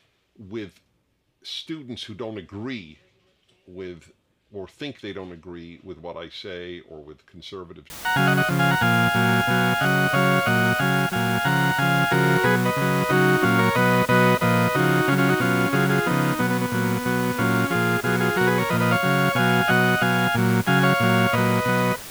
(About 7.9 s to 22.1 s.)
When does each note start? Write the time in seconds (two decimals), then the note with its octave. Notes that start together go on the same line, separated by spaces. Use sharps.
8.05 F#5 A#5
8.16 C#3 F#3 F5 G#5
8.27 D#5 F#5
8.37 D#5 F#5
8.49 C#3 F3
8.59 F5 G#5
8.71 F#5 A#5
8.81 A#2 F3 F5 G#5
9.14 A#2 F#3
9.47 B2 F#3
9.80 C#3 F#3 D#5 F#5
10.13 C#3 F#3 C#5 F5
10.46 A#2 F#3 D#5 F#5
10.79 C#3 F#3 F5 G#5
11.12 A#2 F#3 F5 G#5
11.45 C#3 F3 F#5 A#5
11.78 C#3 F3 F5 G#5
12.11 C#3 F3 F#4 A#4
12.44 B2 F#3 G#4 B4
12.65 B4 D#5
12.76 C#3
12.81 F#3
13.09 C#3 F#3 D#4 F#4
13.42 A#2 F#3 C#4 F4
13.59 A#4 C#5
13.75 B2 F#3 B4 D#5
14.09 B2 F#3 B4 D#5
14.41 A#2 F3 B4 D#5
14.75 C#3 F3 D#4 F#4
15.08 C#3 C#4 F4
15.12 F#3
15.18 C#4 F4
15.29 D#4 F#4
15.40 B2 F#3 C#4 F4
15.73 C#3 F#3 F4 G#4
15.89 F4 G#4
16.06 C#3 F3 B3 D#4
16.38 B2 F#3 B3
16.50 B3
16.61 B3
16.72 A#2 F#3
17.06 B2 F#3
17.38 A#2 F#3 C#4 F4
17.70 A#2 F3 F4 G#4
18.03 B2 F#3 F4 G#4
18.20 F4 G#4
18.36 B2 F#3 F#4 A#4
18.47 G#4 B4
18.58 A#4 C#5
18.69 A#2 F3 B4 D#5
18.80 B4 D#5
18.91 C#5 F5
19.03 C#3 F#3
19.35 B2 F#3 F5 G#5
19.68 B2 F#3 D#5 F#5
20.01 B2 F#3 F5 G#5
20.34 A#2 F#3
20.67 C#3 F#3 F5 G#5
20.83 C#5 F5
21.00 A#2 F#3
21.33 A#2 F#3 B4 D#5
21.65 B2 F#3